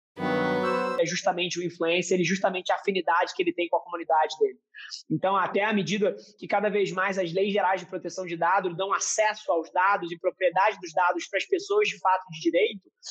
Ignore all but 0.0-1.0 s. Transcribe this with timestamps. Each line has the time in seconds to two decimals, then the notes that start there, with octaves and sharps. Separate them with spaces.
0.18 G2 D#3 F#3 B3
0.63 C5 E6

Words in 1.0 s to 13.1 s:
é justamente o influencer e justamente a afinidade que ele tem com a comunidade dele. Então, até à medida que cada vez mais as leis gerais de proteção de dados dão acesso aos dados e propriedade dos dados para as pessoas de fato de direito,